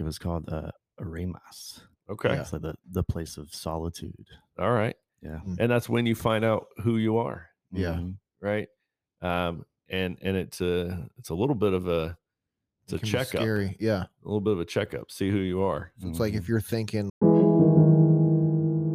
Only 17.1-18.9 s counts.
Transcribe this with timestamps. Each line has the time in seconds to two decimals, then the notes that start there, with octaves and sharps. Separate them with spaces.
17.21 E3 G#3
17.40 E3 G#3
17.59 D#3
17.77 D#3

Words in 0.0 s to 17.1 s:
it was called uh eremos. Okay. It's like the, the place of solitude. All right. Yeah. And that's when you find out who you are, Yeah. Mhm. right? Um and and it's a it's a little bit of a it's It a checkup. Scary. Yeah. A little bit of a checkup, see who you are. So it's like Mhm. if you're thinking